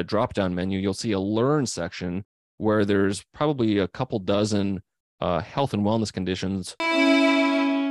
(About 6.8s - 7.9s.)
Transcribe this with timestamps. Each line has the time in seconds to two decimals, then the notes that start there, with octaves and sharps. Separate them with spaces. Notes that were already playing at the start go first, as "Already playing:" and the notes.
Already playing: E4
6.93 C#4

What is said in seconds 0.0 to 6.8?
drop down menu, you'll see a learn section where there's probably a couple dozen uh, health and wellness conditions